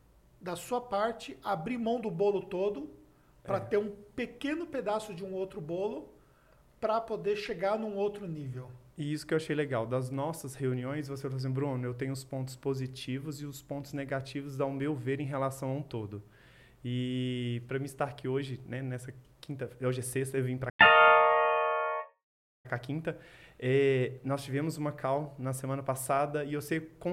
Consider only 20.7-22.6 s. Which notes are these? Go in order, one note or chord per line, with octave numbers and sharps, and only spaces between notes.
A#4 C#5 D#5 F5 A5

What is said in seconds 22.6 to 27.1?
cá quinta, é, nós tivemos uma call na semana passada e você